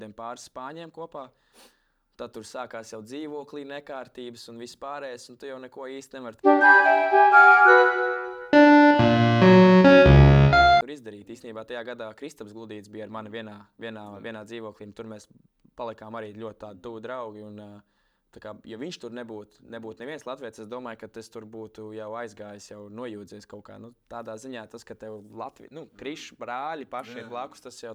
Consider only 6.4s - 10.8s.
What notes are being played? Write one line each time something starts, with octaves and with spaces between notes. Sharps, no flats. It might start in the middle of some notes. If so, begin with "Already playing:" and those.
D4 G4
G#5 B5 G6
E5 G5
G4 G#5
F#5 G#5 D6 F6
F#4 B4 E6 F#6
D4
A#2
F#3
C#4
C#2
F5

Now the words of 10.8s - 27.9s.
tur izdarīt. Īstenībā tajā gadā Kristaps Gludīts bija ar mani vienā, vienā, vienā dzīvoklī, un tur mēs palikām arī ļoti tuvi draugi. Un, kā, ja viņš tur nebūtu, nebūtu neviens latviečs, es domāju, ka tas tur būtu jau aizgājis, jau nojūdzies kaut kā. Nu, tādā ziņā tas, ka tev Latvijas, nu, krišs brāļi paši ir blakus, tas jau,